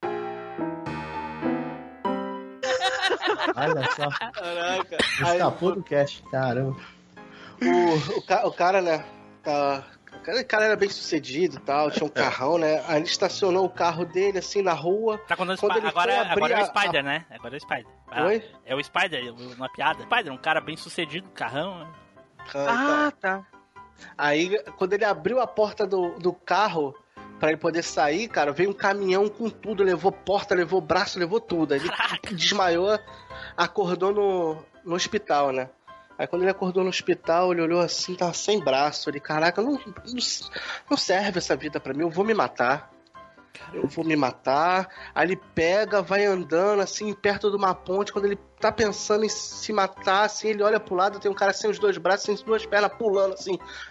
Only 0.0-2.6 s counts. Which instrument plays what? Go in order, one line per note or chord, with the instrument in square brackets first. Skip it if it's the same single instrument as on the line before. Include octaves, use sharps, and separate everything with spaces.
[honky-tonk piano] A#1 G#4 G5 [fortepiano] F4
[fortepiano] E3 D#4
[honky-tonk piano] D#2
[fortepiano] A5
B3 C4 E4
[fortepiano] G3 C4 [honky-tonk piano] B5